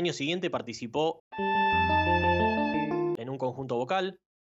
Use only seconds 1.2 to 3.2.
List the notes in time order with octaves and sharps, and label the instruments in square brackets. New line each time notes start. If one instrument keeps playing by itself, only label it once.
[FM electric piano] G3 [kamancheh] A5
[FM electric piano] G3
F2
D#4
F3
F3
A3
D4
D#3
F4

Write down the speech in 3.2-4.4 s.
en un conjunto vocal,